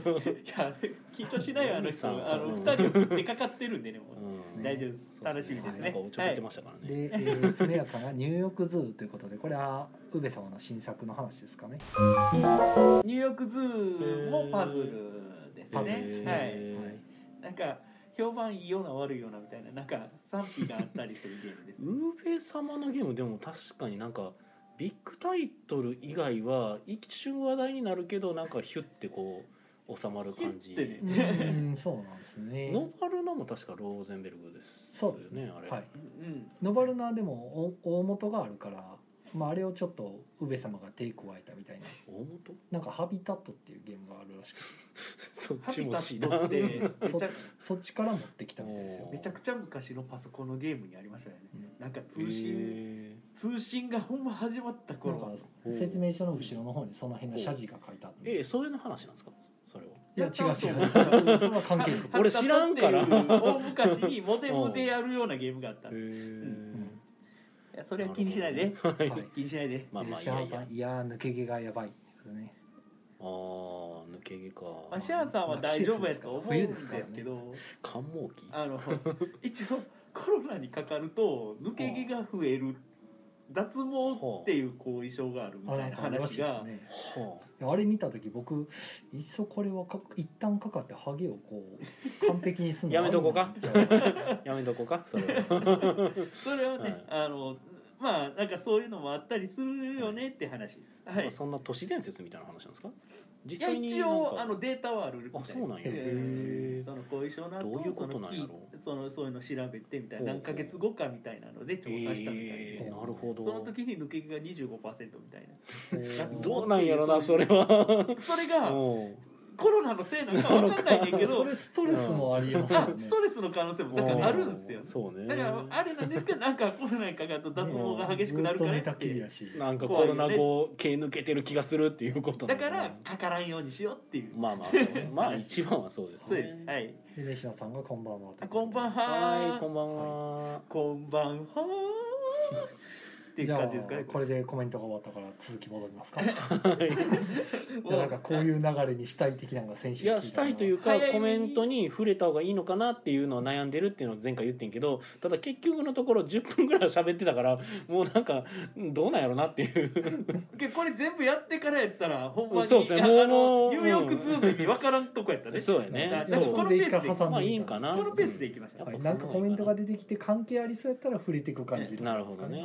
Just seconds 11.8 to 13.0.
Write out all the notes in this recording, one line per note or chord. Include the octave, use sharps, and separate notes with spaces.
G#2 C5 D#6
G#5 D6
E3 B3
A#3 F4 D5 E5 G5 G#5
A#4 C#5 F5 A#5
A3 F#4 A#4 B4 C#5 E5